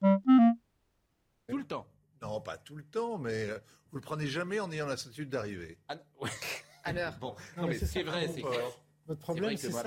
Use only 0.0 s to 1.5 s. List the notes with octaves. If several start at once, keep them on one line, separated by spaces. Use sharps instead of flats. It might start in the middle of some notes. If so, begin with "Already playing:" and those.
G3
C4
A#3